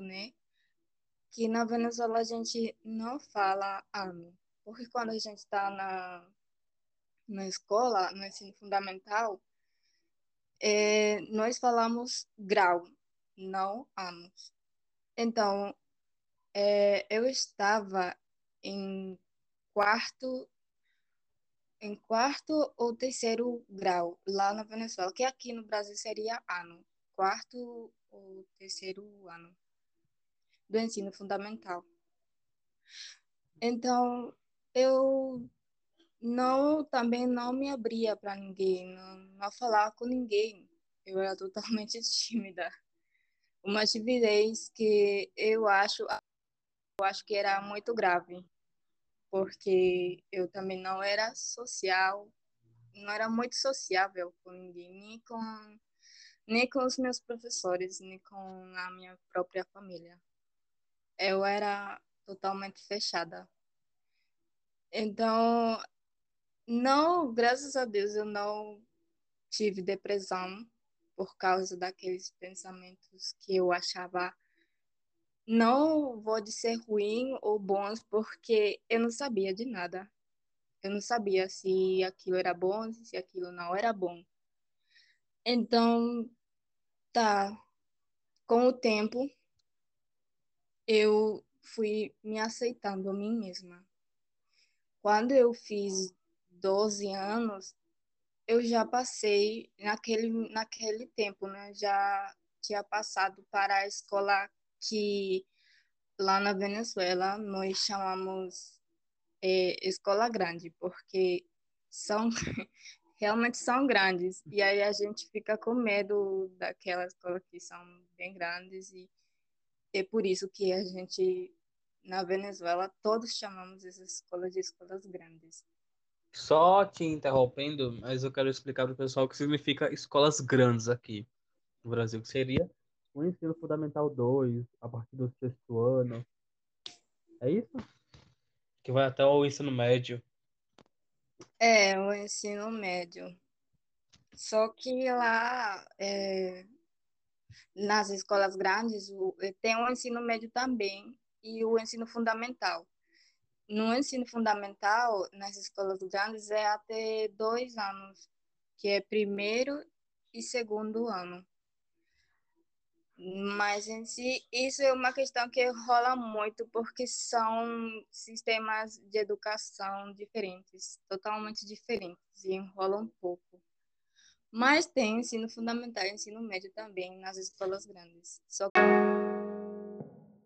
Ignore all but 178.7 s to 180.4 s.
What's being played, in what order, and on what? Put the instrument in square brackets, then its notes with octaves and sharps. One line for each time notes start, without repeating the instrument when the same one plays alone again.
[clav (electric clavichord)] F#2 G#3 F#4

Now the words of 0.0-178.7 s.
né? Que na Venezuela a gente não fala ano, porque quando a gente está na, na escola, no ensino fundamental, eh, nós falamos grau, não anos. Então, eh, eu estava em quarto em quarto ou terceiro grau lá na Venezuela, que aqui no Brasil seria ano, quarto ou terceiro ano do ensino fundamental. Então, eu não também não me abria para ninguém, não, não falava com ninguém. Eu era totalmente tímida. Uma timidez que eu acho eu acho que era muito grave porque eu também não era social, não era muito sociável com ninguém, nem com, nem com os meus professores, nem com a minha própria família. Eu era totalmente fechada. Então, não, graças a Deus, eu não tive depressão por causa daqueles pensamentos que eu achava não vou dizer ruim ou bons, porque eu não sabia de nada. Eu não sabia se aquilo era bom, se aquilo não era bom. Então, tá. Com o tempo, eu fui me aceitando a mim mesma. Quando eu fiz 12 anos, eu já passei naquele, naquele tempo, né? Já tinha passado para a escola que lá na Venezuela nós chamamos é, escola grande, porque são realmente são grandes. E aí a gente fica com medo daquelas escolas que são bem grandes e é por isso que a gente na Venezuela todos chamamos essas escolas de escolas grandes. Só te interrompendo, mas eu quero explicar para o pessoal o que significa escolas grandes aqui no Brasil, que seria o ensino fundamental 2, a partir do sexto ano. É isso? Que vai até o ensino médio. É, o ensino médio. Só que lá, é, nas escolas grandes, tem o ensino médio também e o ensino fundamental no ensino fundamental, nas escolas grandes, é até dois anos, que é primeiro e segundo ano. Mas em si, isso é uma questão que rola muito, porque são sistemas de educação diferentes, totalmente diferentes, e enrola um pouco. Mas tem ensino fundamental e ensino médio também nas escolas grandes, só